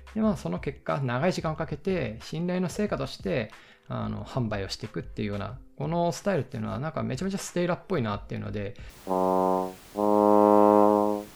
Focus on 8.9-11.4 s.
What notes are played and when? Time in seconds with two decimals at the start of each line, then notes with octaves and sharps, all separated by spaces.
9.07 F#2
9.96 G#2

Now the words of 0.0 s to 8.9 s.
で、まあその結果、長い時間をかけて信頼の成果として、あの、販売をしていくっていうような、このスタイルっていうのはなんかめちゃめちゃステイラっぽいなっていうので、